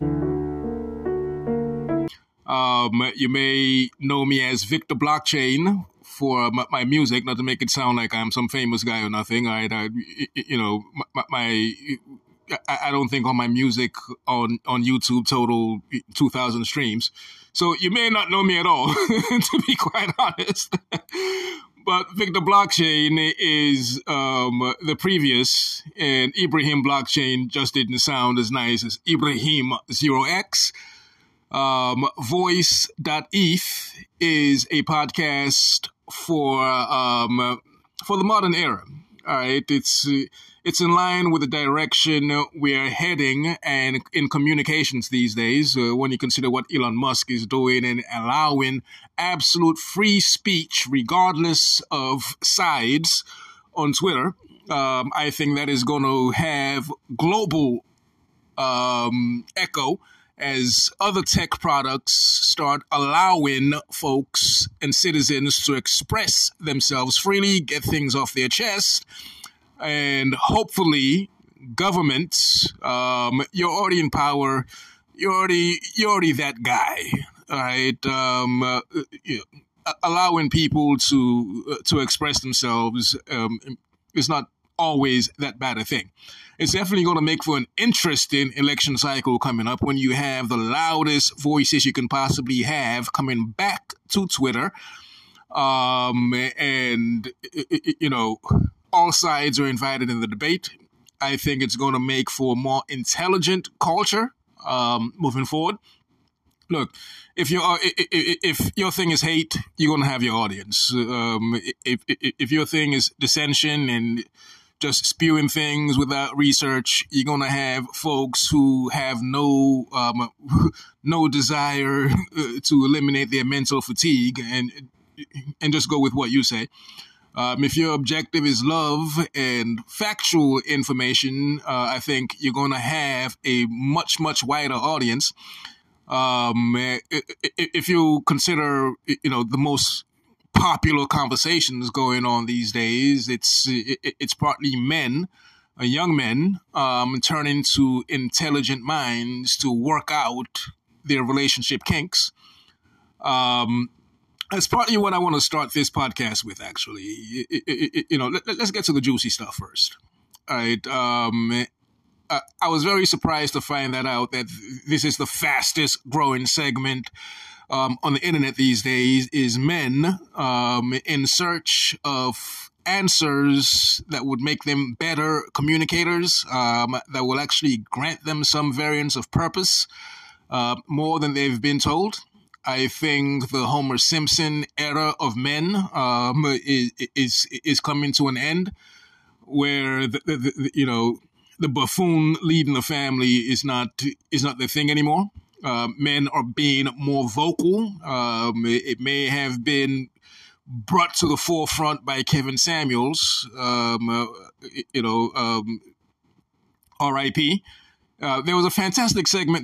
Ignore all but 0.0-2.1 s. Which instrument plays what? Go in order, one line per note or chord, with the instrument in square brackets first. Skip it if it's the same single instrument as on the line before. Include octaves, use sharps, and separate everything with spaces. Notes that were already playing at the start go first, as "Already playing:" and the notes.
Already playing: [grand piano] D2 D3 [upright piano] E3
[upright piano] F#4
A#3
F#4
A#3
E4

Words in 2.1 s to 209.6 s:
Um, you may know me as Victor Blockchain for my, my, music, not to make it sound like I'm some famous guy or nothing. I, I you know, my, my I don't think on my music on on YouTube total 2,000 streams. So you may not know me at all, to be quite honest. but Victor Blockchain is um, the previous, and Ibrahim Blockchain just didn't sound as nice as Ibrahim Zero X. Um, Voice.eth is a podcast for um, for the modern era. All right, it's it's in line with the direction we're heading and in communications these days. Uh, when you consider what Elon Musk is doing and allowing absolute free speech, regardless of sides, on Twitter, um, I think that is going to have global um, echo as other tech products start allowing folks and citizens to express themselves freely, get things off their chest, and hopefully governments, um, you're already in power, you're already you're already that guy, right? Um, uh, you know, allowing people to uh, to express themselves um, is not always that bad a thing it's definitely going to make for an interesting election cycle coming up when you have the loudest voices you can possibly have coming back to Twitter. Um, and, you know, all sides are invited in the debate. I think it's going to make for a more intelligent culture um, moving forward. Look, if your if your thing is hate, you're going to have your audience. Um, if if your thing is dissension and just spewing things without research, you're gonna have folks who have no um, no desire uh, to eliminate their mental fatigue and and just go with what you say. Um, if your objective is love and factual information, uh, I think you're going to have a much, much wider audience. Um, if you consider, you know, the most popular conversations going on these days. It's it's partly men, uh, young men, um, turning to intelligent minds to work out their relationship kinks. Um, that's partly what I want to start this podcast with. Actually, it, it, it, you know, let, us get to the juicy stuff first. All right. Um, uh, I was very surprised to find that out that this is the fastest growing segment um, on the internet these days is men um, in search of answers that would make them better communicators, um, that will actually grant them some variance of purpose uh, more than they've been told. I think the Homer Simpson era of men um, is, is is coming to an end, where the, the, the, you know the buffoon leading the family is not is not the thing anymore uh, men are being more vocal. Um, it, it, may have been brought to the forefront by Kevin Samuels, um, uh, you know, um, R.I.P. Uh, there was a fantastic segment